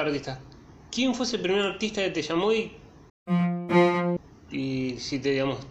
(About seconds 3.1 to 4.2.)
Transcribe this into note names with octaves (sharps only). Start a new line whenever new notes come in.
F3
F3